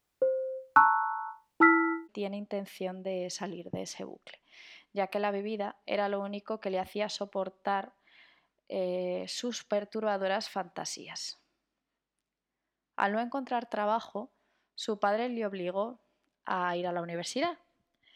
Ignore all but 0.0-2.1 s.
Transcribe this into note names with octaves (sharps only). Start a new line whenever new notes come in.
C5
A5 A#5 C#6 E6 F#6
E4 A5 E6 F6 B6